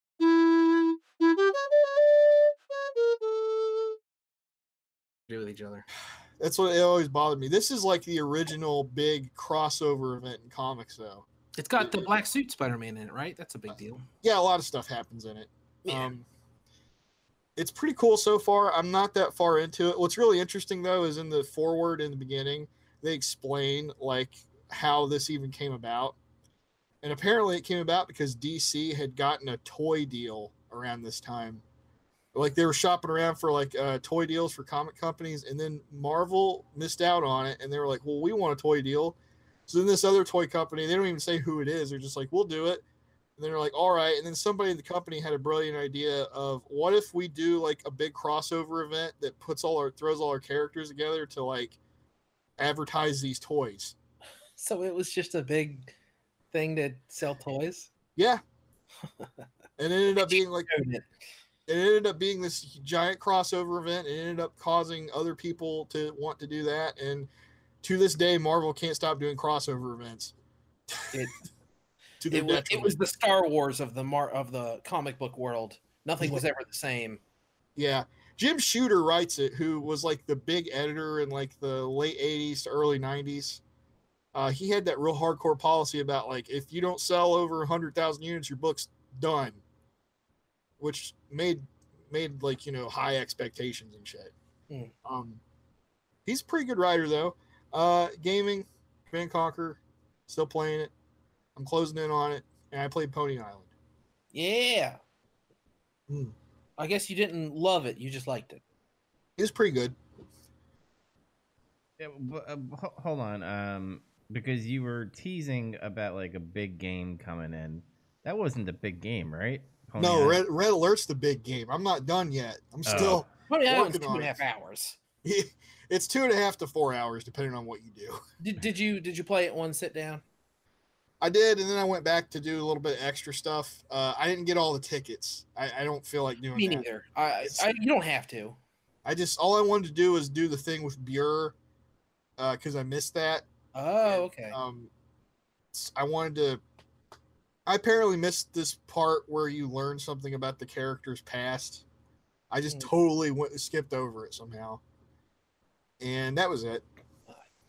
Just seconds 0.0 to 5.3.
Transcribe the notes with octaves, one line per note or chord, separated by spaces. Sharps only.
E4
E4
G4
C#5
D5
C#5
D5
C#5
A#4
A4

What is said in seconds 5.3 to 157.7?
do with each other. That's what it always bothered me. This is like the original big crossover event in comics, though. It's got the black suit Spider-Man in it, right? That's a big deal. Yeah, a lot of stuff happens in it. Yeah. Um, it's pretty cool so far. I'm not that far into it. What's really interesting though is in the forward in the beginning, they explain like how this even came about. And apparently it came about because DC had gotten a toy deal around this time. Like they were shopping around for like uh, toy deals for comic companies, and then Marvel missed out on it, and they were like, "Well, we want a toy deal." So then this other toy company, they don't even say who it is. They're just like, "We'll do it." And they're like, "All right." And then somebody in the company had a brilliant idea of what if we do like a big crossover event that puts all our throws all our characters together to like advertise these toys. So it was just a big thing to sell toys. Yeah. And it ended up being like It. ended up being this giant crossover event. It ended up causing other people to want to do that. And to this day, Marvel can't stop doing crossover events. It, it, was, it was the Star Wars of the mar- of the comic book world. Nothing was ever the same. Yeah. Jim Shooter writes it, who was like the big editor in like the late 80s to early 90s. Uh, he had that real hardcore policy about like if you don't sell over 100,000 units, your book's done, which made made like you know high expectations and shit. Hmm. Um, he's a pretty good writer though. Uh, gaming, Command and Conquer, still playing it. I'm closing in on it, and I played Pony Island. Yeah. Hmm. I guess you didn't love it. You just liked it. It was pretty good. Yeah, but, uh, hold on, um, because you were teasing about like a big game coming in. That wasn't the big game, right? Pony No, Island? Red, Red Alert's the big game. I'm not done yet. I'm Oh. still. Pony Island's Working two on and a half hours. It's two and a half to four hours, depending on what you do. Did, did you did you play it one sit down? I did, and then I went back to do a little bit of extra stuff. Uh, I didn't get all the tickets. I, I don't feel like doing Me that. neither. I, I you don't have to. I just all I wanted to do was do the thing with Buer, because I missed that. Oh, okay. Um, s- I wanted to. I apparently missed this part where you learn something about the character's past. I just Hmm. totally went skipped over it somehow, and that was it.